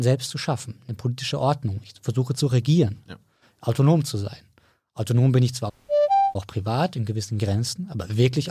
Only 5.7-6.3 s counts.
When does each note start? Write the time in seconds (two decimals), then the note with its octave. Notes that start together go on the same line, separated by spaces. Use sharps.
5.90 D5
6.09 G5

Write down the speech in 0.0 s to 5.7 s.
selbst zu schaffen, eine politische Ordnung. Ich versuche zu regieren, Ja. autonom zu sein. Autonom bin ich zwar